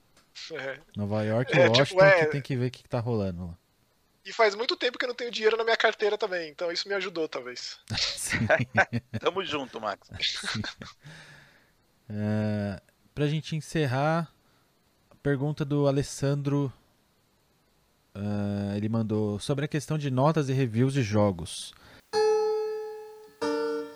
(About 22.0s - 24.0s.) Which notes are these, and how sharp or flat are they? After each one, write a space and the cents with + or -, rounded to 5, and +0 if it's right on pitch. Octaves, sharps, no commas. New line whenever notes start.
A4 -30 G#5 +15
D4 +0 A#4 -35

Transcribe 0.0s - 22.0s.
É. Nova York e é, tipo, Washington tipo, que tem que ver o que, que tá rolando lá. E faz muito tempo que eu não tenho dinheiro na minha carteira também, então isso me ajudou, talvez. Tamo junto, Max. é, pra gente encerrar, pergunta do Alessandro. Uh, ele mandou sobre a questão de notas e reviews de jogos.